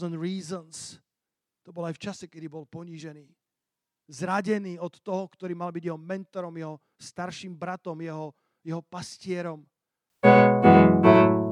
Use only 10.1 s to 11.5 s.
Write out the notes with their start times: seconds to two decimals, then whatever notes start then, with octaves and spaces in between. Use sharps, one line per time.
10.24 B2 G#3 B3 C#5
10.63 F#2 E3 G#3 B3 F#4
11.03 A2 F#3 A3 E4